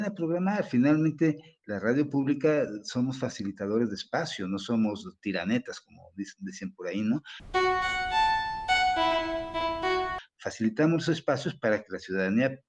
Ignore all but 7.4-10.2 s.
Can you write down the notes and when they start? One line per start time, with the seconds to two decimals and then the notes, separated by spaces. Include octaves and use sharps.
7.54 F#4
7.83 F#5
8.12 A5
8.69 F#5
8.97 E4
9.54 E4
9.83 F#4